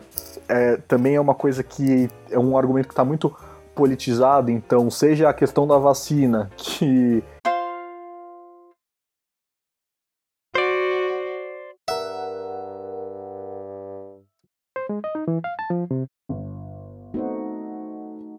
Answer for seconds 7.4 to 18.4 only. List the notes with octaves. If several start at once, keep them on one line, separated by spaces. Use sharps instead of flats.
F4 C5 F5 C6
F#4 C5 D5
G2 A#4 E5 F#5
C5
G#3
D#5
D#4
E3
F5
A5
F3
C3
G1
A3 B3 C4 D#4 F#4 C5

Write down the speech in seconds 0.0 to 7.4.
é, também é uma coisa que é um argumento que está muito politizado. Então, seja a questão da vacina, que